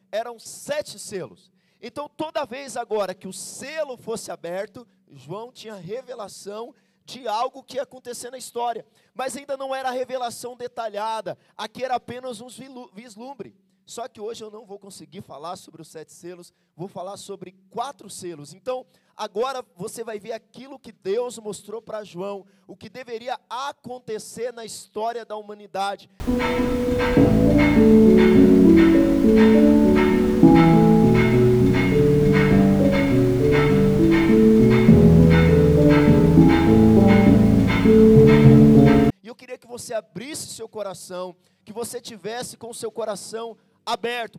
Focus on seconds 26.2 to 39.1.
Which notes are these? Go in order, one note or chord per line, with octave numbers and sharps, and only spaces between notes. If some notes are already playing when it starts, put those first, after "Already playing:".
B3
B3
B3
A1
D4
A3
F#3
F#2
E4
C#4
A3
D4
F#3
B3
E3
A3
B2
B2
F#2
D3
G2
G2
C#4
B2
D3
G2
E4
A3
B2
E2
B3
D3
D4
E2
E3
A2
G3
A1
F#2
A3
D2
D2
C#3